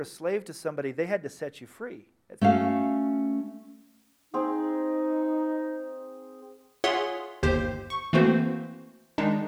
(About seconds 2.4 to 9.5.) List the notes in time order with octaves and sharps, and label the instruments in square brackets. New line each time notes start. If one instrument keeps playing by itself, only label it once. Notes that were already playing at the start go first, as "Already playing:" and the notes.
[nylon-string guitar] A3 C#4 F#4 F5
[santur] C4 G#4 [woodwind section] D#4
[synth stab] F4 G#4 C#5 E5 F#5 C6
G1 D#2 G4 C5 G6
C#6
E3 A3 A#3 C4 F#4 C5
D#3 G#3 D4 D#4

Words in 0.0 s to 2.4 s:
were a slave to somebody, they had to set you free at